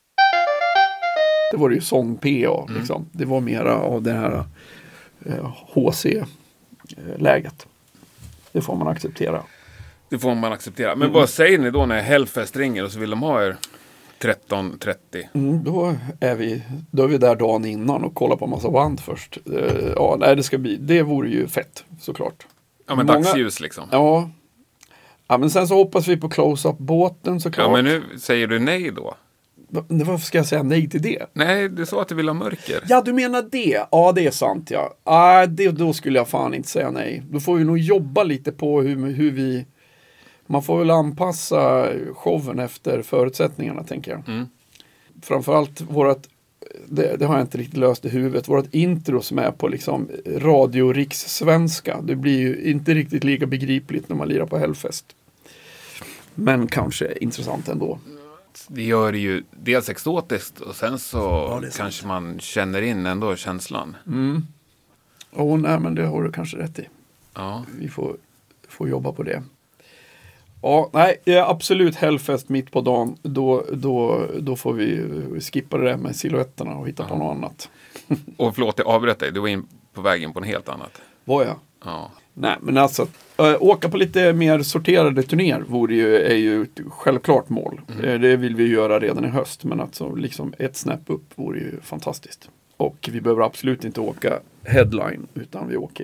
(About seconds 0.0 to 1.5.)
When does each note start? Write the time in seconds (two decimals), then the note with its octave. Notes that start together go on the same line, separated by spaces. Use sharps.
0.18 G5
0.33 F5
0.47 D5
0.60 F5
0.75 G5
1.02 F5
1.16 D#5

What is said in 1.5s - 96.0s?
Det var det ju sång-PA. Liksom. Det var mera av det här eh, HC-läget. Det får man acceptera. Det får man acceptera. Mm. Men vad säger ni då när Hellfest ringer och så vill de ha er 13.30? Mm, då, är vi, då är vi där dagen innan och kollar på massa band först. Eh, ja, nej, det, ska bli, det vore ju fett såklart. Ja, men Många- dagsljus liksom. Ja. ja, men sen så hoppas vi på close-up-båten såklart. Ja, men nu säger du nej då? Va- Varför ska jag säga nej till det? Nej, du sa att du vill ha mörker. Ja, du menar det? Ja, det är sant ja. Ah, det, då skulle jag fan inte säga nej. Då får vi nog jobba lite på hur, hur vi... Man får väl anpassa showen efter förutsättningarna, tänker jag. Mm. Framförallt vårat... Det, det har jag inte riktigt löst i huvudet. Vårat intro som är på liksom radio rikssvenska. Det blir ju inte riktigt lika begripligt när man lirar på Hellfest. Men kanske intressant ändå. Det gör det ju dels exotiskt och sen så sant. kanske man känner in ändå känslan. Åh, nej men det har du kanske rätt i. Ja. vi får, får jobba på det. Ja, nej, ja, absolut Hellfest mitt på dagen. Då, då, då får vi skippa det där med silhuetterna och hitta på något annat. Och förlåt, jag avbröt dig. Du var in på vägen på något helt annat. Var jag? Ja. Nej, men alltså äh, åka på lite mer sorterade turnéer vore ju, är ju ett självklart mål. Eh, Det vill vi göra redan i höst, men alltså liksom ett snäpp upp vore ju fantastiskt. Och vi behöver absolut inte åka headline, utan vi åker